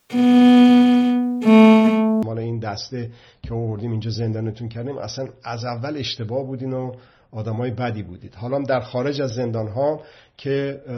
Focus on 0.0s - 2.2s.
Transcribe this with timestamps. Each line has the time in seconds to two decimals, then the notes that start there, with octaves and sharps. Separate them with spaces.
0.15 B3
1.44 A3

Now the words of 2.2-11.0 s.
مال این دسته که آوردیم اینجا زندانتون کردیم اصلا از اول اشتباه بودین و آدمای بدی بودید. حالا در خارج از زندان ها که